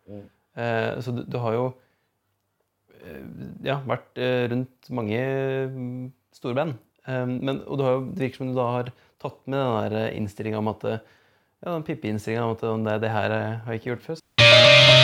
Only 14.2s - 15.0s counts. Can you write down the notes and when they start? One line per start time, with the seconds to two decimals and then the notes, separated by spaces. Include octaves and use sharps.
14.39 A#2 D5
14.52 D#5
14.64 C3 D5
14.89 D#5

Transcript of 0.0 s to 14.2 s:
Eh, så du, du har jo eh, ja, vært eh, rundt mange mm, store band. Eh, men, og har det virker som du da har tatt med den der innstillinga om at eh, ja, den Pippi-innstillinga om at eh, det, det her eh, har jeg ikke gjort før,